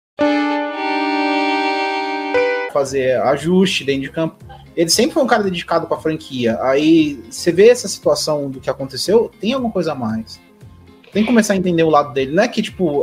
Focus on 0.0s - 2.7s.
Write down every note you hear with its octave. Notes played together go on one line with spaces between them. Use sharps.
D4 G#4 A4 D5
D#4 G4
B4 D7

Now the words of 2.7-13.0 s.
a fazer ajuste dentro de campo ele sempre foi um cara dedicado para a franquia. Aí você vê essa situação do que aconteceu, tem alguma coisa a mais. Tem que começar a entender o lado dele. Não é que, tipo,